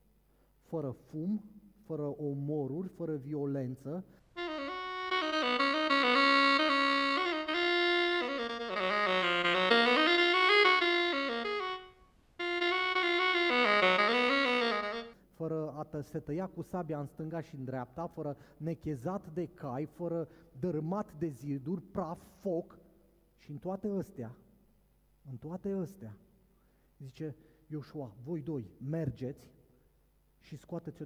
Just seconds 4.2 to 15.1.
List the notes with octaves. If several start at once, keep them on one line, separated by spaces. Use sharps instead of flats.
F4
D#4
C#4
F#4
F#4
D#4
D#4
B3
C#4
D#4
C#4
B3
C#4
D#4
C#4
F#4
F4
D#4
D#4
F4
B3
C#4
A#3
A#3
A#3
F#3
G#3
F#3
G#3
F#3
F3
F3
F#3
A#3
B3
D#4
F4
F4
F#4
G#4
F#4
F4
C#4
A#3
G#4
F#4
F4
F4
F#4
F#4
F4
F#4
F4
B3
G#3
F#3
G#3
A#3
B3
C#4
B3
A#3
G#3
G#3
A#3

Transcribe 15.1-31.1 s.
fără a se tăia cu sabia în stânga și în dreapta, fără nechezat de cai, fără dărâmat de ziduri, praf, foc. Și în toate astea, în toate astea, zice Ioșua, voi doi, mergeți și scoateți-o